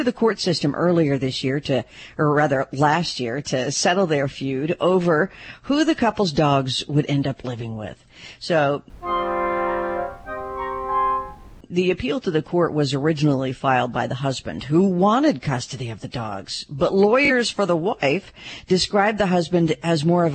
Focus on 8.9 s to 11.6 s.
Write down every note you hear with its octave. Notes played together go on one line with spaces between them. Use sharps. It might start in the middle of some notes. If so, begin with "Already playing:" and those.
G3 C4 F4 C6 D#6
A#5 C#6
C#5 F5
C4 G4 D#5 G5
A#5 C#6
G#5 C6